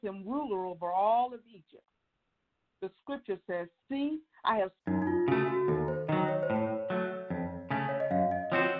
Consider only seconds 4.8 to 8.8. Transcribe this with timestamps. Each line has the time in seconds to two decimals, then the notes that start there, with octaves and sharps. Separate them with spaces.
4.87 F#2 D#4
5.02 D#4
5.07 F4
5.28 C#3 A3 F#4
5.48 F#4
5.68 D#2 A4
5.88 C5
6.08 D#3 F#3 D#5
6.29 C#5
6.43 C5
6.50 A2
6.56 C#5
6.90 F#3 A3
7.30 F2
7.70 C#3 A3 C#4
7.89 C#5
8.00 D#5
8.11 F#2 F5
8.31 D#5
8.52 F3 C4 F#4 C5 C#5